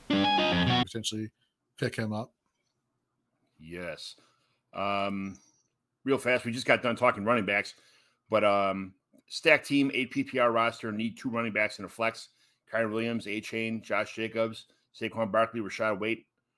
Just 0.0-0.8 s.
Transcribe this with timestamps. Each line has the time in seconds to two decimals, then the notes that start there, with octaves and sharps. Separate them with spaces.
0.10 G3 D4
0.24 G#5
0.38 F4 D#5
0.52 F2
0.67 B2 F#4